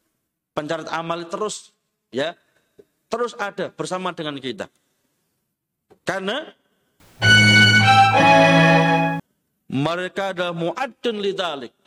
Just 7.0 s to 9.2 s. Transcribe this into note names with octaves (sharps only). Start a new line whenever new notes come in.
A1 G#2 F#6 C#7
G5 E6
E3 C#4 G#5